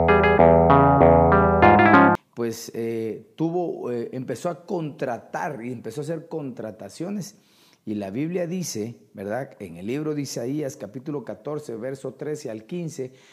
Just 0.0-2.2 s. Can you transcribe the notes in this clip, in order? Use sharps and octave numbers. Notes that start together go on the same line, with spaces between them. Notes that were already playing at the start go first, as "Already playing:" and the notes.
Already playing: E2
G3 G#4
G#4
E2
C#3
E2
G3
G#2 F4
F4
E4
F3 C#4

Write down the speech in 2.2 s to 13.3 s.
pues eh, tuvo, eh, empezó a contratar y empezó a hacer contrataciones y la Biblia dice, ¿verdad? En el libro de Isaías capítulo 14, verso 13 al 15,